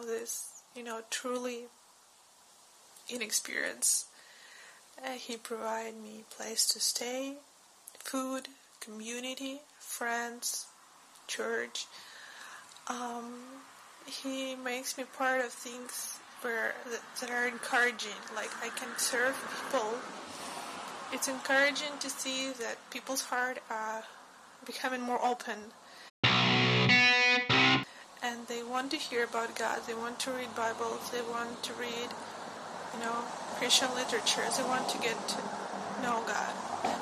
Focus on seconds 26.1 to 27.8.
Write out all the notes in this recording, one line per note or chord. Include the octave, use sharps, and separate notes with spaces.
B1
B3
C2 C3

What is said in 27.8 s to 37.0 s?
and they want to hear about God. They want to read Bibles. They want to read, you know, Christian literature. They want to get to know God.